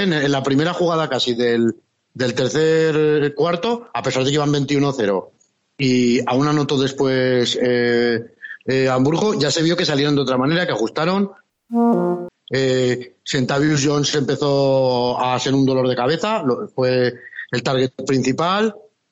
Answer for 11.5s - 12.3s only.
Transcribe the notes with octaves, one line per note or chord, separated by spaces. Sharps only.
A#3
F3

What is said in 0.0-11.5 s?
en, la primera jugada casi del, del tercer cuarto, a pesar de que iban 21-0 y aún anotó después eh, eh, Hamburgo, ya se vio que salieron de otra manera, que ajustaron.